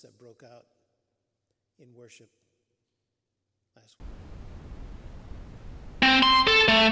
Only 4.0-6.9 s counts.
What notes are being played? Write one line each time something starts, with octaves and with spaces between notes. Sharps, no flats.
C4
C6
A4
A3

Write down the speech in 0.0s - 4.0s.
that broke out in worship last